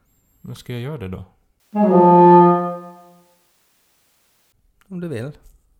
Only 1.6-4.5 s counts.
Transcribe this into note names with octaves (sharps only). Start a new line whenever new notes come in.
G#3
F#3
F3